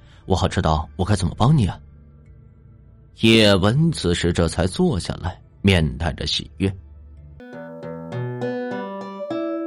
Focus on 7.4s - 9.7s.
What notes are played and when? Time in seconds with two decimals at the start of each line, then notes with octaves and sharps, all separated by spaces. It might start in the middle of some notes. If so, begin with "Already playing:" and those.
Already playing: B3
7.53 E2
7.83 E2
8.12 B2
8.41 B3
8.71 G3
9.01 D5
9.30 E4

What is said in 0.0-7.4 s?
我好知道我该怎么帮你啊。叶文此时这才坐下来，面带着喜悦。